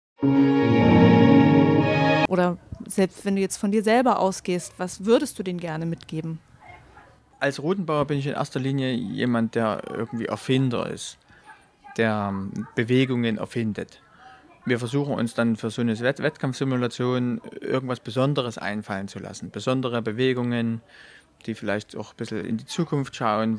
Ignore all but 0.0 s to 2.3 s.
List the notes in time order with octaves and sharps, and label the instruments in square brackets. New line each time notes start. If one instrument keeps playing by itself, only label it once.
[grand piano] C#3 [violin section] C#4 A#4 C#5
[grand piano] A#2
G#2
F2
G#2
A#2
C#3
D#3
C#3
[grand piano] D#3 [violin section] C#4 A#4 D#5 G#5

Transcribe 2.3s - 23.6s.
Oder selbst wenn du jetzt von dir selber ausgehst, was würdest du denen gerne mitgeben? Als Routenbauer bin ich in erster Linie jemand, der irgendwie Erfinder ist der Bewegungen erfindet. Wir versuchen uns dann für so eine Wett Wettkampfsimulation irgendwas Besonderes einfallen zu lassen. Besondere Bewegungen, die vielleicht auch ein bisschen in die Zukunft schauen.